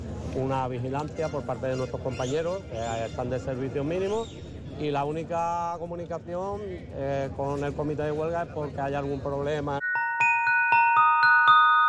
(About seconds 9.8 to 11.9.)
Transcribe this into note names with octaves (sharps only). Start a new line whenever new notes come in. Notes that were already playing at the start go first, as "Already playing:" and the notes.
Already playing: F#6 A#6
A#5
A#5 D#7
F#6
A#5
D#6
F#6
D#6